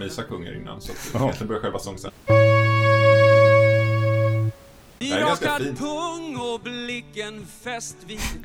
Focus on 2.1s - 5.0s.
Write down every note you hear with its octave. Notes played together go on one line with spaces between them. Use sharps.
A2 C#5